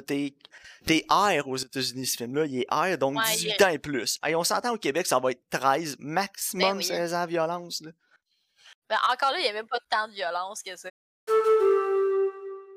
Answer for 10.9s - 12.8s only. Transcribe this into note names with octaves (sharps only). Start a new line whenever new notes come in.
A4
A4
G4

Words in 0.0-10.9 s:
t'es, t'es R aux États-Unis, ce film-là, il est R, donc Ouais, 18 il- ans et plus. Hey, on s'entend au Québec, ça va être 13, maximum Ben oui. 16 ans violence, là. Ben, encore là, il y a même pas tant de violence que ça.